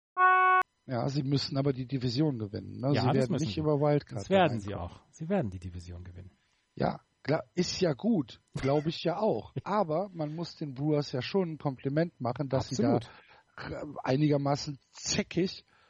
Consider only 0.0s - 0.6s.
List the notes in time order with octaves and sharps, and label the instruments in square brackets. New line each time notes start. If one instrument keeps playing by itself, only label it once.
[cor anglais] F#4